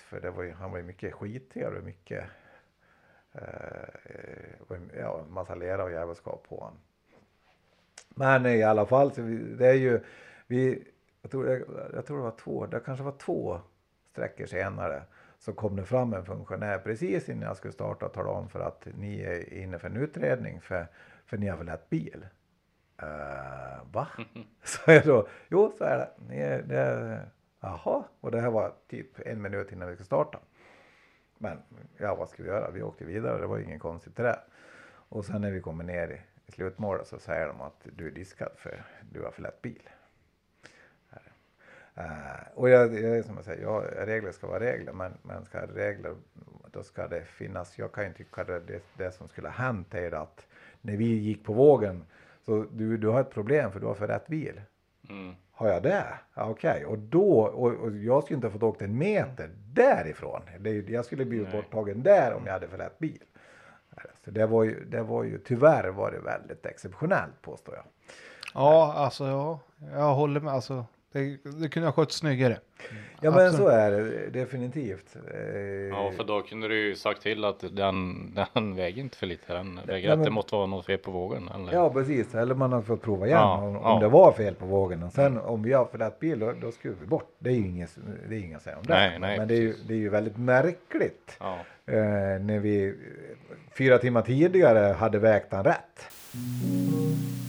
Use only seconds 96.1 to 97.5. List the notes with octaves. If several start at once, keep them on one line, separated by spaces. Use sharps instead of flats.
B2
F#3 A#3 C#4
B2 D#3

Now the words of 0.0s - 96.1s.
För det var ju, han var ju mycket skitigare och mycket, eh, ja, massa lera och jävelskap på honom. Men i alla fall, så vi, det är ju, vi, jag, tror, jag, jag tror det var två, det kanske var två sträckor senare så kom det fram en funktionär precis innan jag skulle starta och tala om för att ni är inne för en utredning för, för ni har för lätt bil. Uh, va? Så jag då, jo så är det. Ni det är, jaha, och det här var typ en minut innan vi skulle starta. Men ja, vad ska vi göra? Vi åkte vidare, det var ingen konstigt i det. Och sen när vi kommer ner i, i slutmålet så säger de att du är diskad för du har för lätt bil. Uh, och jag, jag, som jag säger, ja, regler ska vara regler, men, men ska regler, då ska det finnas, jag kan ju tycka det, det, det som skulle ha hänt är att när vi gick på vågen, så du, du har ett problem för du har för rätt bil. Mm. Har jag det? Ja, Okej, okay. och då, och, och, jag skulle inte ha fått åkt en meter därifrån. Det, jag skulle blivit borttagen där om jag hade för lätt bil. Så det var ju, det var ju tyvärr var det väldigt exceptionellt påstår jag. Ja, alltså ja, jag håller med. Alltså, det, det kunde ha skött snyggare. Ja men så är det definitivt. Eh, Ja, för då kunde du ju sagt till att den, den väger inte för lite. Den väger att det måste vara något fel på vågen. Eller? Ja precis, eller man har fått prova igen Ja, om, om ja. det var fel på vågen. Och sen om vi har för lätt bil då, då skruvar vi bort. Det är ju inget, det är inget att säga om det. Nej, nej, men det är, ju, det är ju väldigt märkligt. Ja. Eh, när vi fyra timmar tidigare hade vägt han rätt.